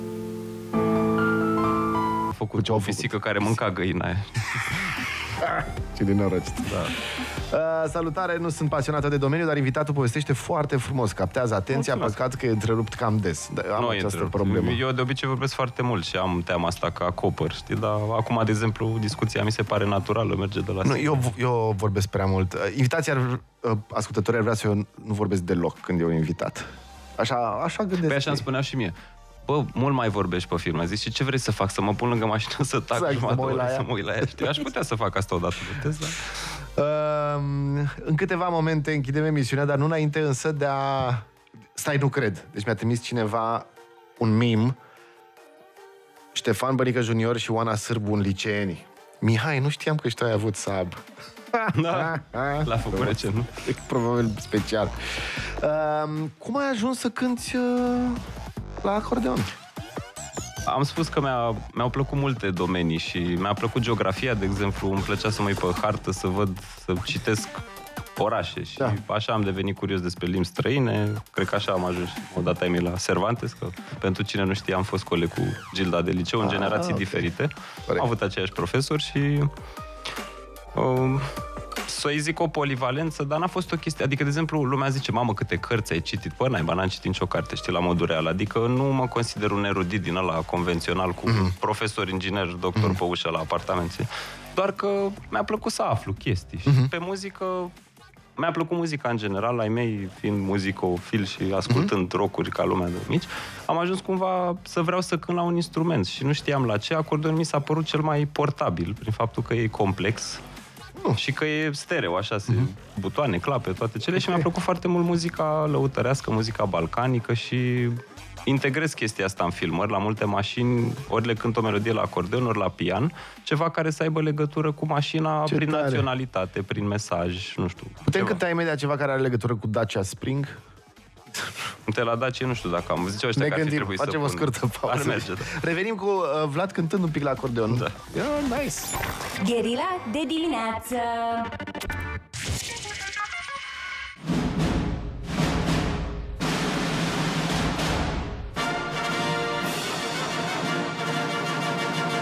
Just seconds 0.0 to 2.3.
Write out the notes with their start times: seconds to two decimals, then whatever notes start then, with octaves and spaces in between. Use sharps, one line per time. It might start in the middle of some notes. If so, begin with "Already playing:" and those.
Already playing: A2 F3 A3
0.73 A2 E3 A3 D6
0.96 D6
1.18 F6
1.41 E6
1.57 C6
1.64 D6
1.95 B5